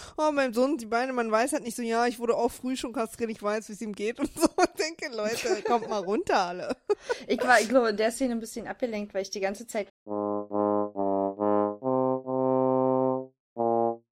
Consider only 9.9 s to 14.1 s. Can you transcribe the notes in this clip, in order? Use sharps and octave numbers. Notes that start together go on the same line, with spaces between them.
G#2
G#2
G2
G#2
C3
C3
A#2